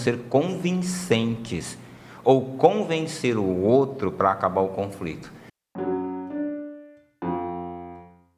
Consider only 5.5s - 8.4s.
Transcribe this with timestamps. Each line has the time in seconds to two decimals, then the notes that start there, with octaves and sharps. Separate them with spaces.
5.75 F#2 F#3
6.30 D4
7.22 F2